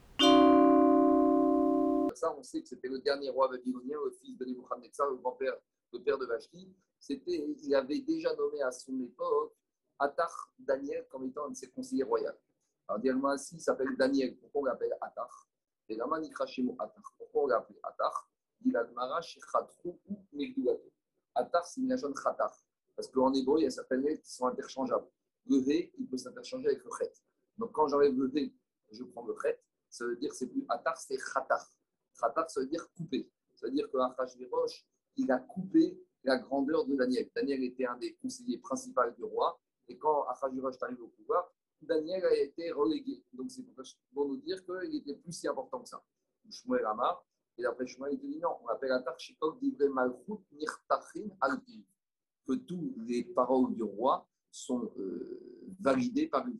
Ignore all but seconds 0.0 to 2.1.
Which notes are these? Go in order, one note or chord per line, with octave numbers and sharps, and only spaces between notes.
C#4 D#4 F#4 D5 F5 C6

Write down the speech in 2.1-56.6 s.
on sait que c'était le dernier roi babylonien, le fils de Nebuchadnezzar, le grand-père, le père de Vashti. Il avait déjà nommé à son époque Atar Daniel comme étant un de ses conseillers royaux. Alors, dis-moi, s'il s'appelle Daniel, pourquoi on l'appelle Atar? Et la manikrashimo Atar. Pourquoi on l'appelle Atar Il a Gmara ou Megdugato. Atar, c'est une nation Khatar. Parce qu'en hébreu, il y a certaines lettres qui sont interchangeables. Le V, il peut s'interchanger avec le chet. Donc quand j'enlève le V, je prends le chet, ça veut dire c'est plus atar, c'est khatar. Khatar, ça veut dire couper. C'est-à-dire que Achashverosh, il a coupé la grandeur de Daniel. Daniel était un des conseillers principaux du roi. Et quand Achashverosh est arrivé au pouvoir, Daniel a été relégué. Donc c'est pour nous dire qu'il était plus si important que ça. Shmuel Amar, et d'après Shmuel, il dit non, on appelle Atar d'Ivre Malchut Nirtachin Altiv. Que tous les paroles du roi sont euh, validées par lui.